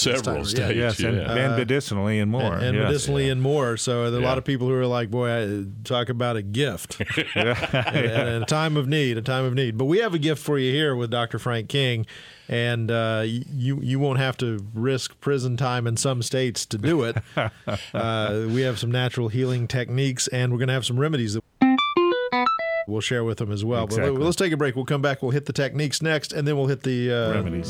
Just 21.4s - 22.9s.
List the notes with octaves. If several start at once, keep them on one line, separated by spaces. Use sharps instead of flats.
C4
D6
F4
B4
B3
E6
E5